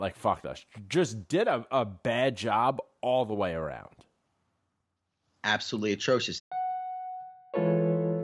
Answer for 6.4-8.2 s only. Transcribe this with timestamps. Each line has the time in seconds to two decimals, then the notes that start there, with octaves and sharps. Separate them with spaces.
6.52 F#5
7.54 E3 G#3 F4 A4 B4 C#5